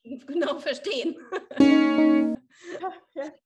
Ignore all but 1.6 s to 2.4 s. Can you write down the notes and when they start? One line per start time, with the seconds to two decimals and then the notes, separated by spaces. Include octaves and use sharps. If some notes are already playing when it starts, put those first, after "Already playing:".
Already playing: A#3 C#4 D#4
1.71 D#4
1.98 D#4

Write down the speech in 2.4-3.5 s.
Ja, ja.